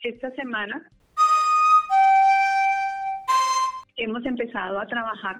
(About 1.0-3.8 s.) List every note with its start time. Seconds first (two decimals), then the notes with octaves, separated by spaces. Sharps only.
1.18 D#6
1.90 G5
3.28 C6